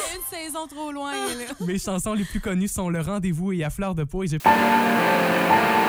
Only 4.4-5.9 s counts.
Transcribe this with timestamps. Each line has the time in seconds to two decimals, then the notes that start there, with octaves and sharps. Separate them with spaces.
4.46 A#2 G3 A#3 D4 A5
4.98 A2 F3 A3 C#4 G4
5.50 A2 G3 A#3 A5